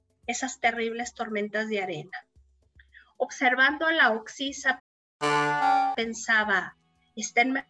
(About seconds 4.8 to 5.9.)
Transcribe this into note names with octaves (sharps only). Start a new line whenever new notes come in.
D3 D4
C#4 G5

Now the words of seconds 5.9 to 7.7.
pensaba, está en